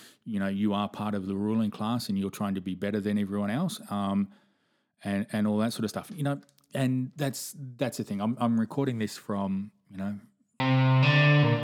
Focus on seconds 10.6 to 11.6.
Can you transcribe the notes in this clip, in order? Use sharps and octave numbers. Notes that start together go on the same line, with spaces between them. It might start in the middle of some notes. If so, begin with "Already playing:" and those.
Already playing: C3
D3
A#2